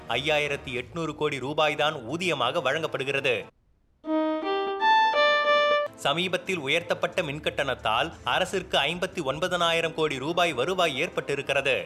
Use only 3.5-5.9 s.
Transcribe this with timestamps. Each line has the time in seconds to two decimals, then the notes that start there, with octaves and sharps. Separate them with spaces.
4.06 D#4
4.44 G4
4.81 A5
5.15 D5
5.46 D5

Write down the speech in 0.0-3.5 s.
ஐயாயிரத்தி எட்நூறு கோடி ரூபாய் ரூபாய்தான் ஊதியமாக வழங்கப்படுகிறது.